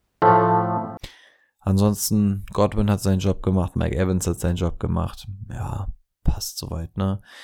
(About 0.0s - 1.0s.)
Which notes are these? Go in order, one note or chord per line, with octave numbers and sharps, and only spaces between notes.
A2 F3 A3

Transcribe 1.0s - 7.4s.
Ansonsten, Godwin hat seinen Job gemacht, Mike Evans hat seinen Job gemacht. Ja, passt soweit, ne?